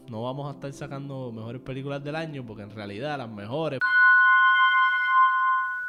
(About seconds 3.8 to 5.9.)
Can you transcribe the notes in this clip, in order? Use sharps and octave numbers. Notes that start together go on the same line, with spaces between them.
C6 F#6